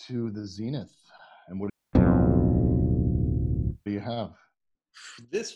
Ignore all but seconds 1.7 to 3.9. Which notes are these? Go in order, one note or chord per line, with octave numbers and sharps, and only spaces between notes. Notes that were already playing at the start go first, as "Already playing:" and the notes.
D1 B1 F2